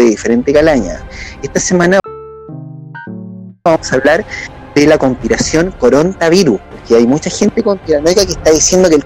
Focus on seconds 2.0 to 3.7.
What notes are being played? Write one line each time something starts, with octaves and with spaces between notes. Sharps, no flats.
C#2 A4 E6
C3 D#3
A#5 F#6 G6
A2 F#3